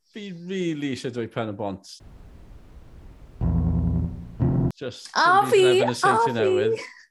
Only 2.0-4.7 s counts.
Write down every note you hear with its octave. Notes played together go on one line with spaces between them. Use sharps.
A#1 E2
D#1 D2 C3 F3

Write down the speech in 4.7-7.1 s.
Just a fi, a fi. Newydd.